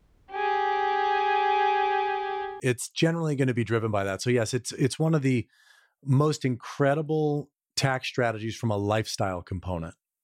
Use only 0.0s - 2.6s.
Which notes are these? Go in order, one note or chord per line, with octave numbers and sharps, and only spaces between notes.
G4 G#4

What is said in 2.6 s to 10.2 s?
It's generally going to be driven by that. So yes, it's it's one of the most incredible tax strategies from a lifestyle component.